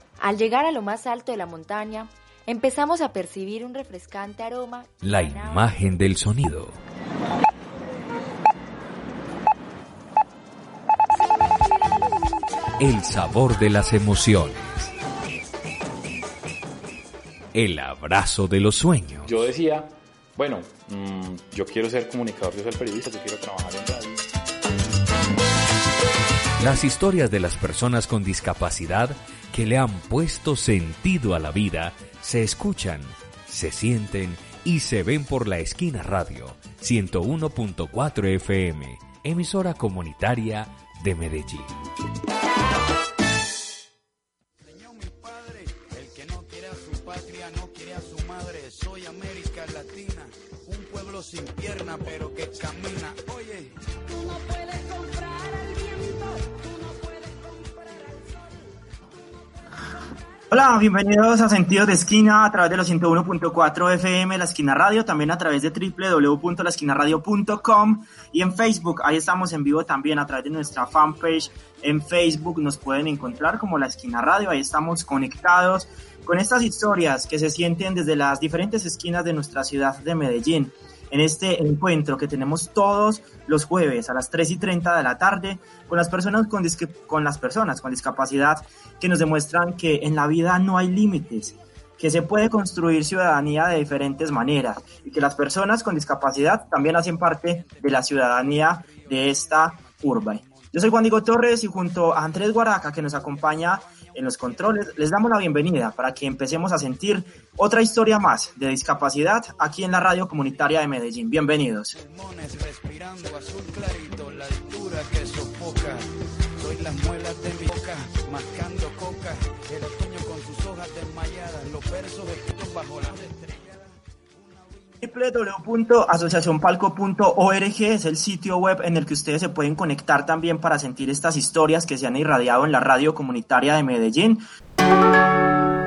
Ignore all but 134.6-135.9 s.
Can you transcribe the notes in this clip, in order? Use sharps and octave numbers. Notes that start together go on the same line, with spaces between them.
D3 F#3 F#4
F#4
A4
C#5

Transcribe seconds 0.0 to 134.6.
Al llegar a lo más alto de la montaña, empezamos a percibir un refrescante aroma. La imagen del sonido. El sabor de las emociones. El abrazo de los sueños. Yo decía, bueno, mmm, yo quiero ser comunicador, yo soy periodista, yo quiero trabajar en radio. Las historias de las personas con discapacidad que le han puesto sentido a la vida se escuchan, se sienten y se ven por la esquina radio 101.4 FM, emisora comunitaria de Medellín. Sin pierna, pero que camina. Oye, tú no puedes comprar al viento, tú no puedes comprar al sol. Hola, bienvenidos a Sentidos de Esquina a través de los 101.4 FM La Esquina Radio, también a través de www.laesquinaradio.com y en Facebook, ahí estamos en vivo también a través de nuestra fanpage en Facebook, nos pueden encontrar como La Esquina Radio, ahí estamos conectados con estas historias que se sienten desde las diferentes esquinas de nuestra ciudad de Medellín en este encuentro que tenemos todos los jueves a las 3 y 30 de la tarde con las personas con, con las personas con discapacidad que nos demuestran que en la vida no hay límites, que se puede construir ciudadanía de diferentes maneras y que las personas con discapacidad también hacen parte de la ciudadanía de esta urbe. Yo soy Juan Diego Torres y junto a Andrés Guaraca que nos acompaña en los controles, les damos la bienvenida para que empecemos a sentir otra historia más de discapacidad aquí en la radio comunitaria de Medellín. Bienvenidos. www.asociacionpalco.org es el sitio web en el que ustedes se pueden conectar también para sentir estas historias que se han irradiado en la radio comunitaria de Medellín.